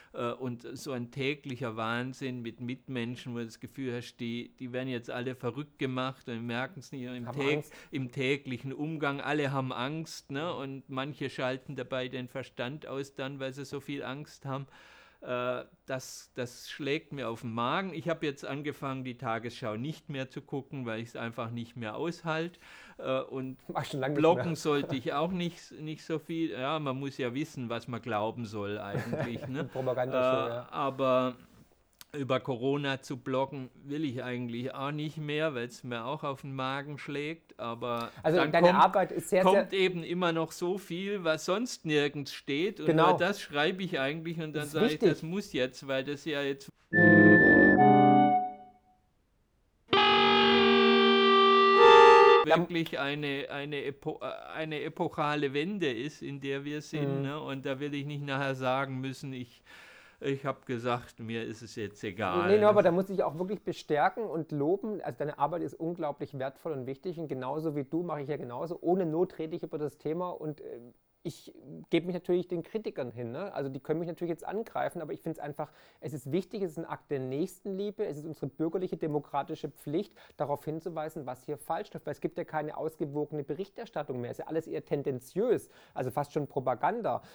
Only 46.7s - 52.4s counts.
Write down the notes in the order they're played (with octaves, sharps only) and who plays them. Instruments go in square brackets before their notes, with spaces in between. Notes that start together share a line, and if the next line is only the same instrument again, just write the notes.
[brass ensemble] G#2 E3 F3 [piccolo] A6
[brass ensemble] G1 D#2
[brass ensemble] C3 G#3 D4 [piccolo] F#5
[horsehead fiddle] A#3 [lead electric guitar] G4 G#5
[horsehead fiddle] G#4 [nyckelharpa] A#4 A5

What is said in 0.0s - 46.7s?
äh, und so ein täglicher Wahnsinn mit Mitmenschen, wo du das Gefühl hast, die, die werden jetzt alle verrückt gemacht und merken es nicht im, täg im, täglichen Umgang. Alle haben Angst ne? und manche schalten dabei den Verstand aus dann, weil sie so viel Angst haben. Äh, das, das schlägt mir auf den Magen. Ich habe jetzt angefangen, die Tagesschau nicht mehr zu gucken, weil ich es einfach nicht mehr aushalte. Äh, und blocken sollte ich auch nicht, nicht so viel. Ja, man muss ja wissen, was man glauben soll eigentlich. Ne? Propaganda äh, ja. Aber über Corona zu bloggen will ich eigentlich auch nicht mehr, weil es mir auch auf den Magen schlägt. Aber also dann deine kommt, Arbeit ist sehr, kommt sehr eben immer noch so viel, was sonst nirgends steht. Und genau. das schreibe ich eigentlich und dann sage ich, das muss jetzt, weil das ja jetzt